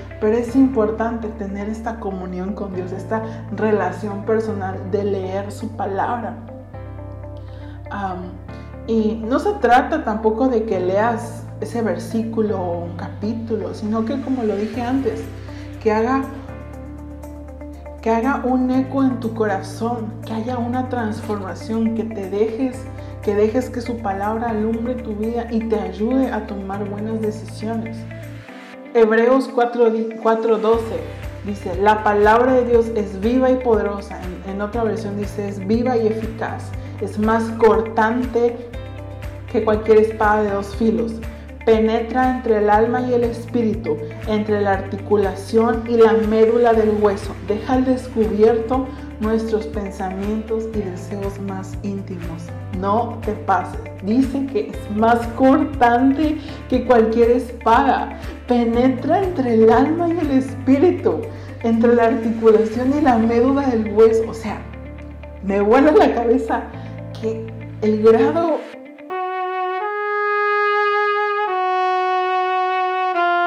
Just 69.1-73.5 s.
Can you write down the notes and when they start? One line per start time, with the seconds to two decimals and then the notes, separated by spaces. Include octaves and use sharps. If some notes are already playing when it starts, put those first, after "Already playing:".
Already playing: F#4
69.80 G#4
71.48 F#4
73.14 F4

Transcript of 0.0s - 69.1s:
pero es importante tener esta comunión con Dios, esta relación personal de leer su palabra. y no se trata tampoco de que leas ese versículo o un capítulo, sino que como lo dije antes, que haga que haga un eco en tu corazón, que haya una transformación, que te dejes que dejes que su palabra alumbre tu vida y te ayude a tomar buenas decisiones. Hebreos 4:12 dice, la palabra de Dios es viva y poderosa. En, en, otra versión dice, es viva y eficaz. Es más cortante que cualquier espada de dos filos. Penetra entre el alma y el espíritu, entre la articulación y la médula del hueso. Deja al descubierto nuestros pensamientos y deseos más íntimos. No te pases. Dice que es más cortante que cualquier espada. Penetra entre el alma y el espíritu, entre la articulación y la médula del hueso. O sea, me vuela la cabeza que el grado